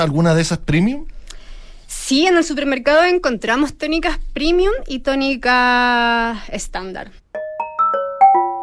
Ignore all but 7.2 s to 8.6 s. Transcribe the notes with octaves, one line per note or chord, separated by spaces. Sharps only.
D#5
A#5
E6
C#5
G5
F4